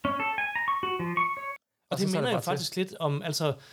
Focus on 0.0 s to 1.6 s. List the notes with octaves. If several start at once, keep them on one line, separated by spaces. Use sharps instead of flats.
C#4
A4
G#5
A#5
C#6
F#4
F3
C#6
C#5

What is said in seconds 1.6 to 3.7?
Og, Og så det minder det jo bare til. faktisk lidt om, altså,